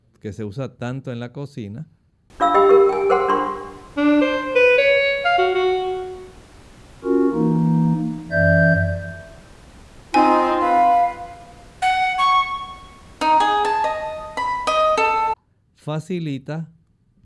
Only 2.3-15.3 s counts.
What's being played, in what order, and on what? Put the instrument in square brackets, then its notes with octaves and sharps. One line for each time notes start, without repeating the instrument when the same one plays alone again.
[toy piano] D4 F4 F5 E6
G4 D#5 G5 B5 E6
G4 A#4
G5 G#5
G#4 A#4 C5 F#5 G5 C6
D4 F4 C6 C#6
[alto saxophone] D4
C5
B4
C#5
F5
F#4
F#4
[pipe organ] C#4 F4 F#4 A#4
E3 A#3 D#4
F#2 E3 D5 E5 G6
[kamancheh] C4 [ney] D#4 [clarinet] F4 [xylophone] G#5
[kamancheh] B4 [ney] F5
[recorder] F#5
C#6
[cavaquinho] D#4
G#4
A5
D#5
B5
D#5
A4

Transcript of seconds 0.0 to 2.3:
que se usa tanto en la cocina,